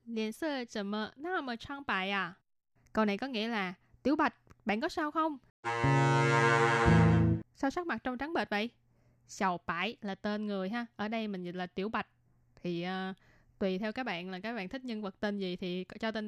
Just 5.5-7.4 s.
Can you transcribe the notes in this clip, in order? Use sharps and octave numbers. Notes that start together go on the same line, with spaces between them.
A#2
C#3
E2 A2 E3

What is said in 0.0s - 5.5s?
脸色怎么那么苍白呀？Câu này có nghĩa là Tiểu Bạch, bạn có sao không?